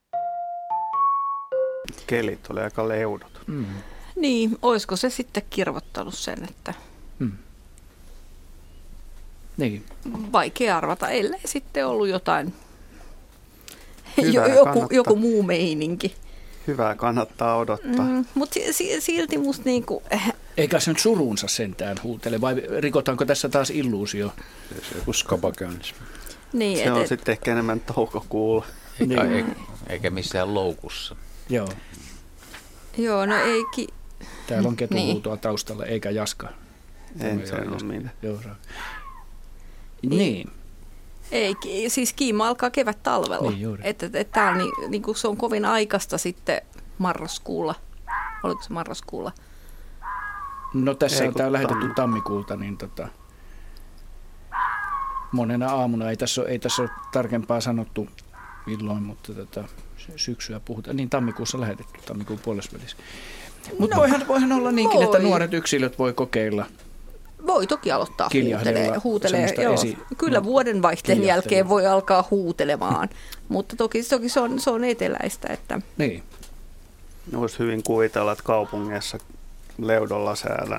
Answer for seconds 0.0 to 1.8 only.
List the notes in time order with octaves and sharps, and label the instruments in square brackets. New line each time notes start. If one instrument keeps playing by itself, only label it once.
[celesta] F5
A5
C#6
C5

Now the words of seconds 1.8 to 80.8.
Kelit oli aika leudot. Mm. Niin, olisiko se sitten kirvottanut sen, että... Mm. Niin. Vaikea arvata, ellei sitten ollut jotain, joku, joku muu meininki. Hyvää kannattaa odottaa. Mm, mutta silti musta niinku... Eikä se nyt surunsa sentään huutele, vai rikotaanko tässä taas illuusio? Se joku skaba käynnissä. Niin, se et, on et, sitten ehkä enemmän toukokuulla. Niin. Eikä missään loukussa. Joo. Joo, no eikin... Täällä on ketuhuutoa niin. taustalla, eikä jaska. En se ole minä. Joo, niin. niin. Ei, siis kiima alkaa kevät talvella. Niin juuri. Että, että, että on, niin, niin se on kovin aikaista sitten marraskuulla. Oliko se marraskuulla? No tässä ei, on tämä lähetetty tammikuulta, niin tota, monena aamuna, ei tässä, ole, ei tässä ole tarkempaa sanottu milloin, mutta tota, syksyä puhutaan. Niin tammikuussa lähetetty, tammikuun puolesvälissä. Mutta no, voihan, voihan olla niinkin, voi. että nuoret yksilöt voi kokeilla voi toki aloittaa huutelee. huutelee joo. Esi- Kyllä vuoden vaihteen jälkeen voi alkaa huutelemaan, mutta toki, toki se, on, se on eteläistä. Että... Niin. Voisi hyvin kuvitella, että kaupungissa leudolla säällä.